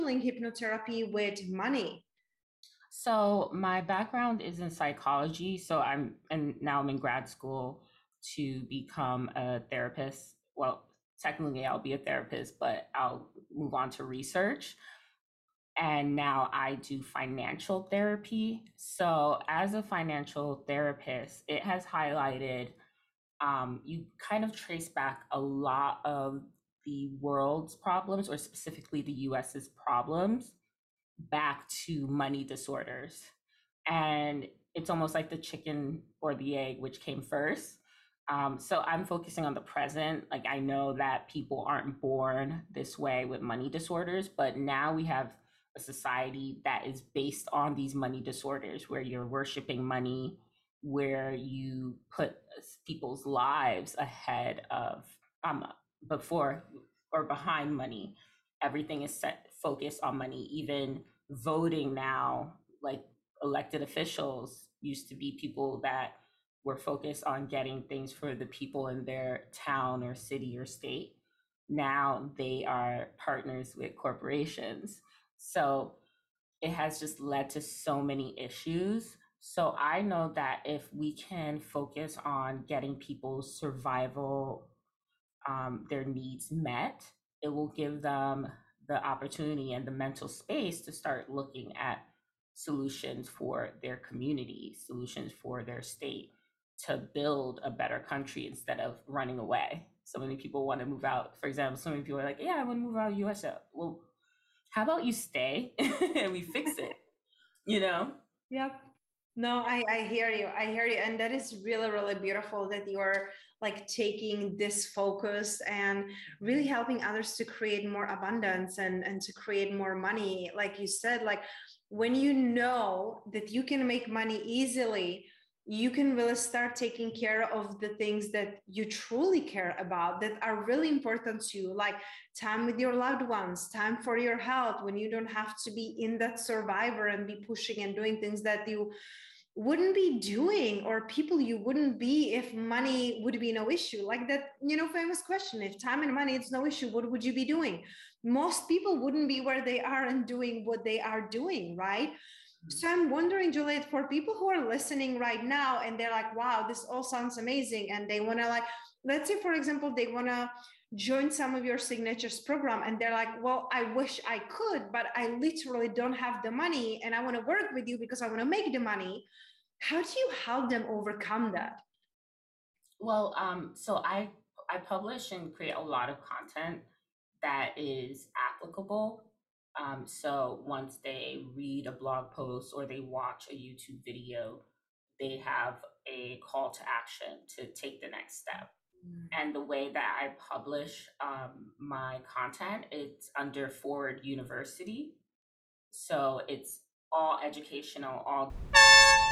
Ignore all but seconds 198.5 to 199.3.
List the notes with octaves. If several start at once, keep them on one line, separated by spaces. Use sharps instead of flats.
C#5 A5